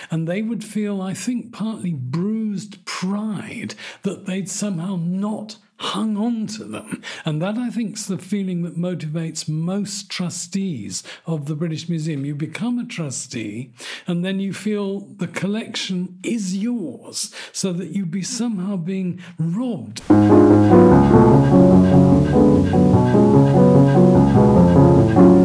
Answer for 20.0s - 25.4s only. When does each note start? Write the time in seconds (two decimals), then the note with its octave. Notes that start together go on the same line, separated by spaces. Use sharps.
20.10 G#2
20.30 G#3 D4 F4
20.50 G#2
20.70 F#3 B3 F4
20.91 C#2
21.10 B2 A3 F4
21.31 C#3
21.51 F#3 C#4 F4
21.71 F#2
21.91 C#3 F#3
22.12 D2
22.33 D3 G#3 B3
22.53 F#2
22.73 D3 F#3 B3
22.93 B2
23.14 G#3 C#4 F4
23.33 C#3
23.54 F#3 B3
23.74 C#3
23.95 F#3 B3 F4
24.15 C#2
24.35 B2 G#3 B3
24.56 F2
24.76 C#3 F3
24.96 A2
25.16 F#3 C#4 F4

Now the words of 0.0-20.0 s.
And they would feel, I think, partly bruised pride that they'd somehow not hung on to them. And that, I think, is the feeling that motivates most trustees of the British Museum. You become a trustee, and then you feel the collection is yours, so that you'd be somehow being robbed